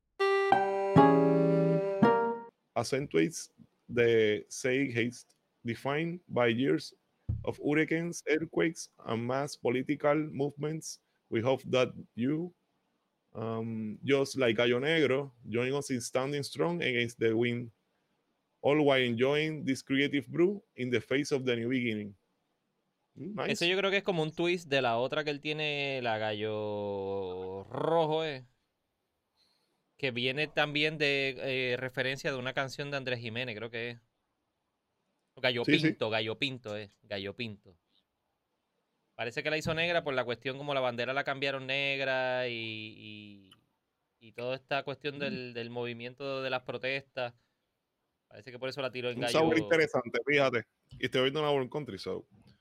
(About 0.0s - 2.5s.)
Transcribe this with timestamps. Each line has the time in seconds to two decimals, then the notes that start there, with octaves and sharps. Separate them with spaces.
0.20 G4
0.52 G3 G5
0.96 E3 C#4 G#4
2.03 A#3 A#4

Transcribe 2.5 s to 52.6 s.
Accentuates the say haste defined by years of hurricanes, earthquakes, and mass political movements. We hope that you, um, just like Gallo Negro, join us in standing strong against the wind, all while enjoying this creative brew in the face of the new beginning. Mm, nice. Ese yo creo que es como un twist de la otra que él tiene, la Gallo Rojo, ¿eh? que viene también de eh, referencia de una canción de Andrés Jiménez, creo que es. Gallo Pinto, Gallo Pinto es, Gallo Pinto. Parece que la hizo negra por la cuestión como la bandera la cambiaron negra y, y, toda esta cuestión del, del, movimiento de las protestas. Parece que por eso la tiró en gallo. Un sabor interesante, fíjate. Y estoy viendo una Born Country, so.